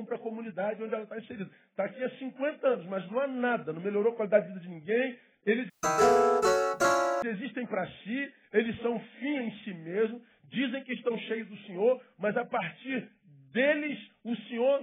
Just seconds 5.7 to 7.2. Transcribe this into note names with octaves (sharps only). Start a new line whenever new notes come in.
D#3 E4 D#6
A#3 B3 E4 G#4 A4
C#4 F#4 A4
C#4 D4 E4 F4 C#5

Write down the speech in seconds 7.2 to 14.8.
existem para si, eles são fim em si mesmos, dizem que estão cheios do Senhor, mas a partir deles o Senhor